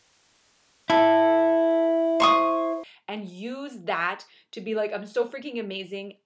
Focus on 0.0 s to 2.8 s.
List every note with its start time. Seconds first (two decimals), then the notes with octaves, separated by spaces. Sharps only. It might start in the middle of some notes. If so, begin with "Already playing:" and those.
0.90 E4 A4
2.20 C5 C#6 D#6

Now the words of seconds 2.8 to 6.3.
and use that to be like, I'm so freaking amazing.